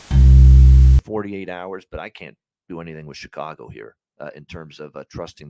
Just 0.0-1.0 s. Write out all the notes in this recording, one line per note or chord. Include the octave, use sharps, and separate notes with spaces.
C2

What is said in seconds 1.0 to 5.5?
48 hours. But I can't do anything with Chicago here uh, in terms of uh, trusting